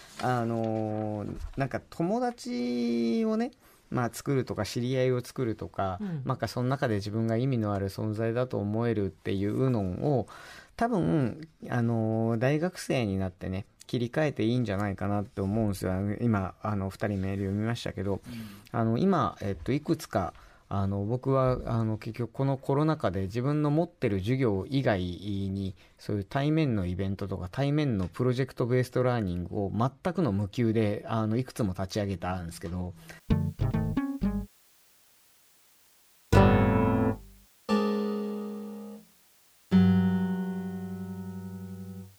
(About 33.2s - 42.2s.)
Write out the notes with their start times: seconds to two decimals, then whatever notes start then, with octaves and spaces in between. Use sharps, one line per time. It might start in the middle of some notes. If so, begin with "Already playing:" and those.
33.30 F#2 D3 F3 A3
33.59 E1 G#2 C3
33.73 E1 G#2 D#3 A3
33.97 C4 C#4
34.21 G#1 G3 G#3
36.33 G1 F2 A2 G3 B3
37.69 C#2 G#2 G#3 A#3 A5 D6
39.71 G2 F#3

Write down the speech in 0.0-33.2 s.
あのーなんか友達をね、まあ作るとか知り合いを作るとか、うん。なんかその中で自分が意味のある存在だと思えるっていうのを、多分、あのー大学生になってね、切り替えていいんじゃないかなって思うんですよ。今、あの、二人メール読みましたけど、あの、今、えっと、いくつか、あの、僕は、あの、結局このコロナ禍で自分の持ってる授業以外に、そういう対面のイベントとか対面のプロジェクトベーストラーニングを全くの無給で、あの、いくつも立ち上げたんですけど、